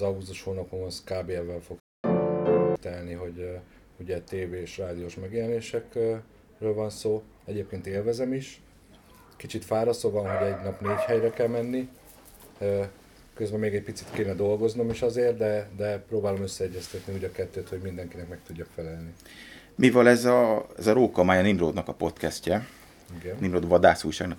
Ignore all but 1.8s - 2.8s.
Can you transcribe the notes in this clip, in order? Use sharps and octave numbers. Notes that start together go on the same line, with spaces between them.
F#2 D3 F3 A3 D5
F#2 D3 F3 A3 C5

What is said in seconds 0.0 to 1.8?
augusztus hónapom az kb. ebben fog